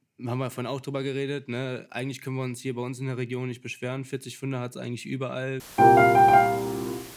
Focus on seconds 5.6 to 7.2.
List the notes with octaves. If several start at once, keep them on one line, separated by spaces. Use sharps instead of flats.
C2 A#2 G3 A#3 G5
F5
G5
G5
F5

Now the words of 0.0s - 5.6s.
haben wir vorhin auch drüber geredet, ne? eigentlich können wir uns hier bei uns in der Region nicht beschweren. 40 Funde hat es eigentlich überall.